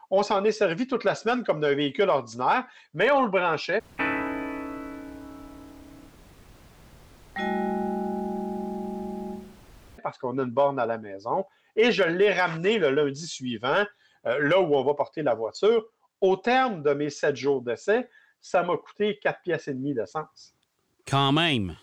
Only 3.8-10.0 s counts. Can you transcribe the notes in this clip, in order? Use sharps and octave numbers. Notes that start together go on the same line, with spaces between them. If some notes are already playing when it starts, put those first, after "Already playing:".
C#4 D#4 E4 A4 B4
G3 A3 E4 F#4 D#5 G#5